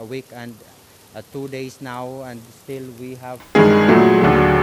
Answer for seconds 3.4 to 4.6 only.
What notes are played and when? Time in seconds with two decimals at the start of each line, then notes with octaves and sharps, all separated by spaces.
3.55 G2 D#3 G#3 G#4
3.88 A#2 F#3 A3
4.22 D#2 D3 F#3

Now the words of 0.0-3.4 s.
week and uh, two days now,